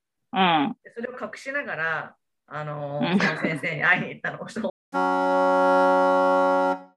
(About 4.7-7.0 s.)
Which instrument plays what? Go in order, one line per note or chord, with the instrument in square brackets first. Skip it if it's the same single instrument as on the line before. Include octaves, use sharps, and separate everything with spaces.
[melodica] F#3 C#4